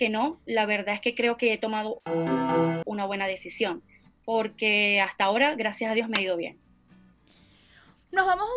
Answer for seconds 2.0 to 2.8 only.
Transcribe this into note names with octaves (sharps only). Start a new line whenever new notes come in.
E3
C3
E3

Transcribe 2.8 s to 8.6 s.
una buena decisión, porque hasta ahora, gracias a Dios, me ha ido bien. Nos vamos a